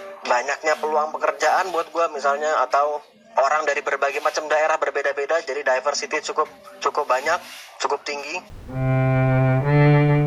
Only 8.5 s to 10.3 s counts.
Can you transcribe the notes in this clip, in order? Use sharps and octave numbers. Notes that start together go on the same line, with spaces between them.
C3
D3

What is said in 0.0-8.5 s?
banyaknya peluang pekerjaan buat gue misalnya atau orang dari berbagai macam daerah berbeda-beda jadi diversity cukup cukup banyak cukup tinggi